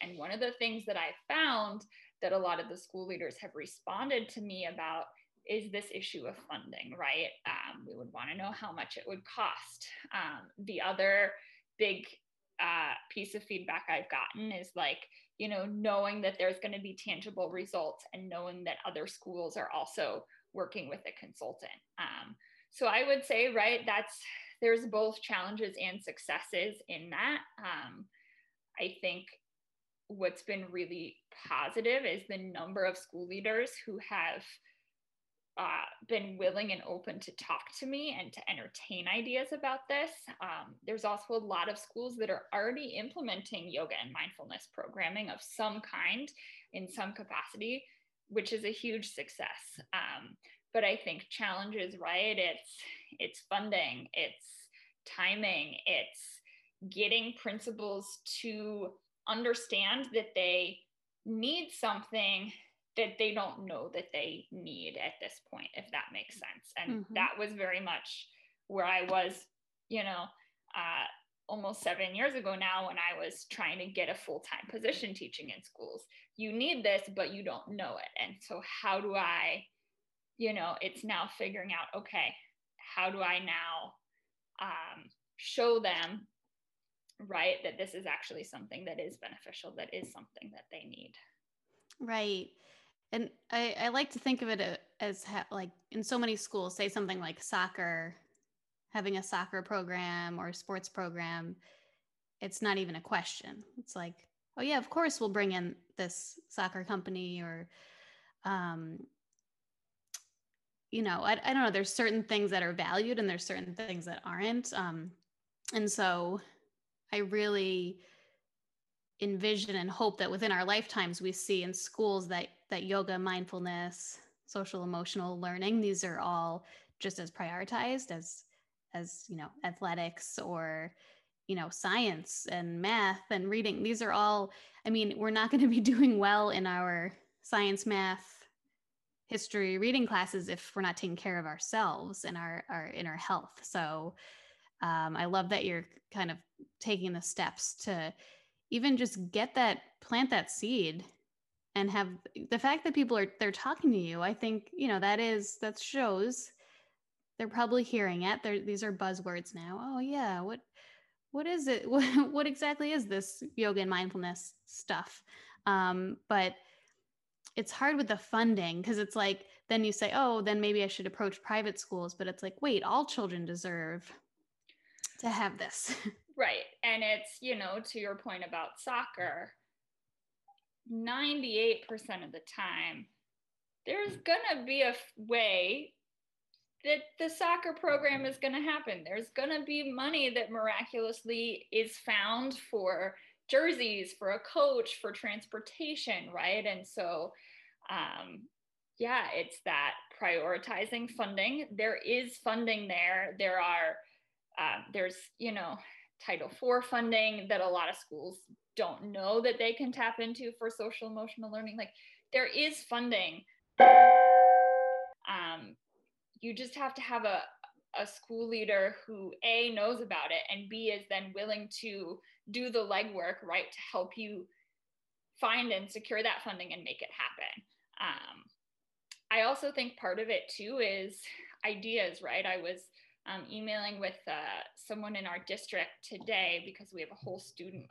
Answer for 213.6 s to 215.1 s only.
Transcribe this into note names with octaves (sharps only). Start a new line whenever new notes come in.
C5 F#5 G5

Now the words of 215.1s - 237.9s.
Um, you just have to have a, a school leader who A knows about it and B is then willing to do the legwork, right, to help you find and secure that funding and make it happen. Um, I also think part of it too is ideas, right? I was um, emailing with uh, someone in our district today because we have a whole student